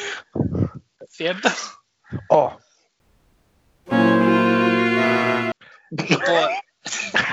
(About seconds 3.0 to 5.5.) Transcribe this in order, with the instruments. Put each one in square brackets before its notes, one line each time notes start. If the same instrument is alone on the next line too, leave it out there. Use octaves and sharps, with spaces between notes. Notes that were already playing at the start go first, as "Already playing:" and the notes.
[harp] A#2 [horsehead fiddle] F#3 E4 [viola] C#4 [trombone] C5
[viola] F4 F#4
[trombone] B2 [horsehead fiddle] E5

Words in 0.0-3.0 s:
¿Cierto? Oh,